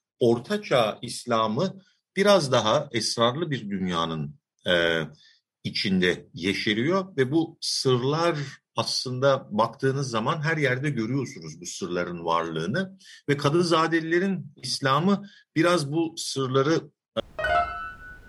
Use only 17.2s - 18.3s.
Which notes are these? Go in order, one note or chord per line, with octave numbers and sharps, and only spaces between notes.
D#5
F#6
F5
E6